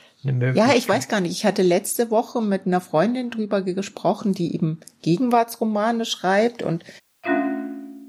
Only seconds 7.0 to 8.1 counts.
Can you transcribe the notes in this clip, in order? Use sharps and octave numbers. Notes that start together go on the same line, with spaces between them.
A3 C#4 D4 F4 E5 F5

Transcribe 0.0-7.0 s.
eine Möglichkeit. Ja, ich weiß gar nicht. Ich hatte letzte Woche mit einer Freundin drüber gesprochen, die eben Gegenwartsromane schreibt und